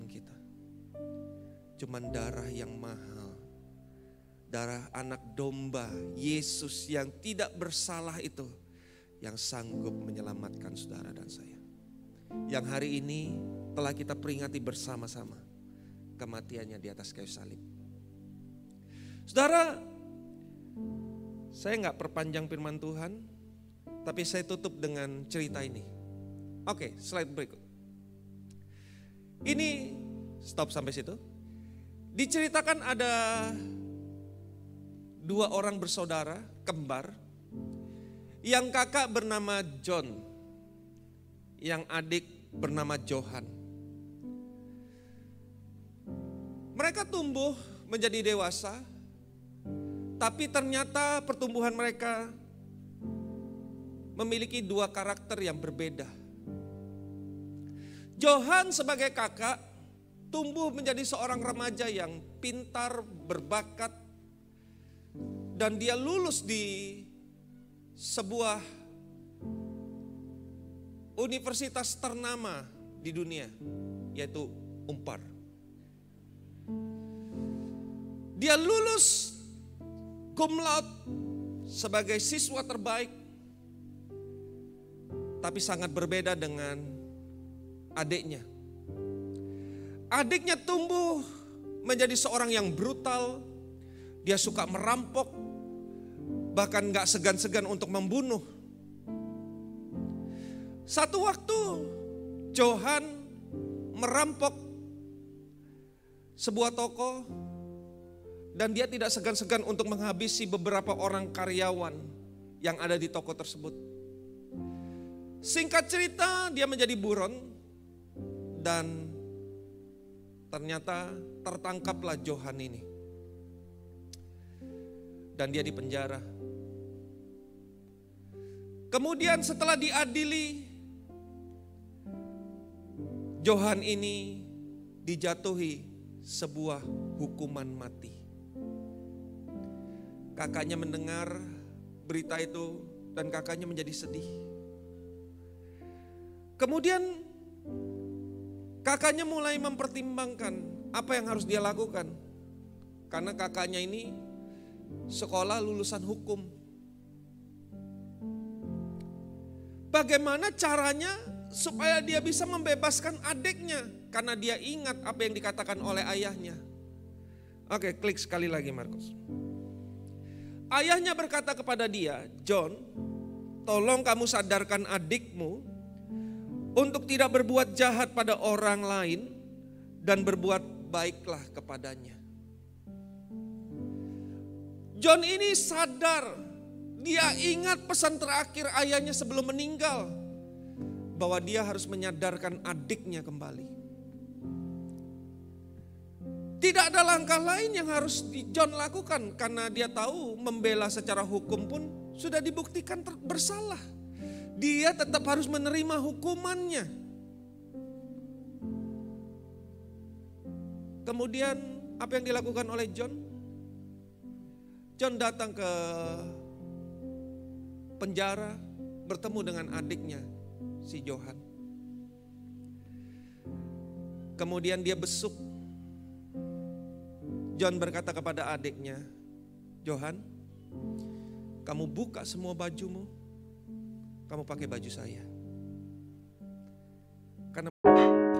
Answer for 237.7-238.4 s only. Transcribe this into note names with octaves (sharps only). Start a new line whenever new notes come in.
G#3 D#4 F#4 C#5